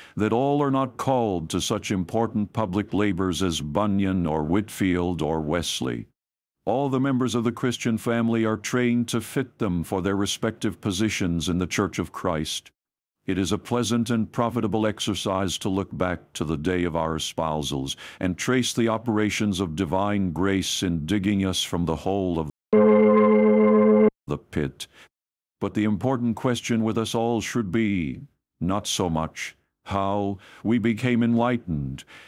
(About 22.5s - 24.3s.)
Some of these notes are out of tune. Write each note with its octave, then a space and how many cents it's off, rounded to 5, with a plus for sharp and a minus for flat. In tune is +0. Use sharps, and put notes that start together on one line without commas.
A3 -45 C5 +0